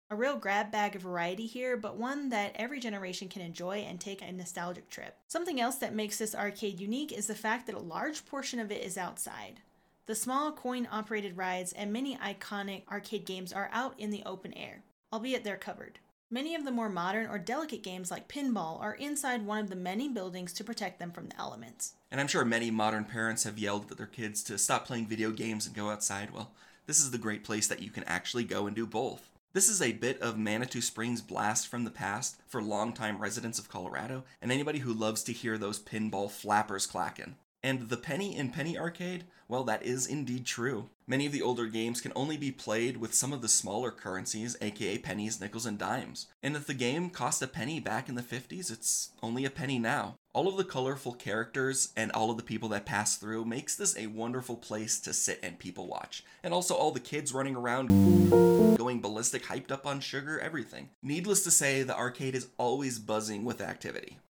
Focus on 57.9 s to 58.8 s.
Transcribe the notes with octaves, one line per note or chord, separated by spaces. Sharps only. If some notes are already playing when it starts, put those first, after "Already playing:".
Already playing: G2
F3
F3 A#4
A3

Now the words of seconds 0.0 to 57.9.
A real grab bag of variety here, but one that every generation can enjoy and take a nostalgic trip. Something else that makes this arcade unique is the fact that a large portion of it is outside. The small coin operated rides and many iconic arcade games are out in the open air, albeit they're covered. Many of the more modern or delicate games like pinball are inside one of the many buildings to protect them from the elements. And I'm sure many modern parents have yelled at their kids to stop playing video games and go outside. Well, this is the great place that you can actually go and do both. This is a bit of Manitou Springs blast from the past for longtime residents of Colorado and anybody who loves to hear those pinball flappers clacking. And the penny in Penny Arcade, well, that is indeed true. Many of the older games can only be played with some of the smaller currencies, aka pennies, nickels, and dimes. And if the game cost a penny back in the 50s, it's only a penny now. All of the colorful characters and all of the people that pass through makes this a wonderful place to sit and people watch. And also all the kids running around